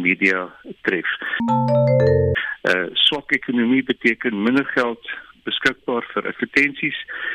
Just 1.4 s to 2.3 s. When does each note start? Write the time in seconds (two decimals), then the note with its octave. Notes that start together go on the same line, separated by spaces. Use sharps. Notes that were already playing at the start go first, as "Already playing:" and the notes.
Already playing: A#3
1.48 C3 A5
1.68 D5
1.75 C3
1.87 C5
2.00 F2 A4
2.07 A#4